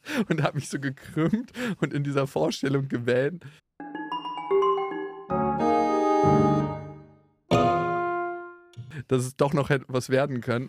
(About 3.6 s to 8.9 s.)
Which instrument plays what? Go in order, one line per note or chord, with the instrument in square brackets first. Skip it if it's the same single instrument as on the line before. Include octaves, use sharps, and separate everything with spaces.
[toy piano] D4
D#4
B5
B5
G#5
G4
C6
G5
D#4
[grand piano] D2 D#6 [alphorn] F#3 [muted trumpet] C#4
[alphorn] A#3 [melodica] D#4 [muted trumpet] G#4 [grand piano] G#5
[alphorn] G4
[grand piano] D2 G2 D3
[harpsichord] E2 F5 D#6 [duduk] F4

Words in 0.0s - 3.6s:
und habe mich so gekrümmt und in dieser Vorstellung gewählt,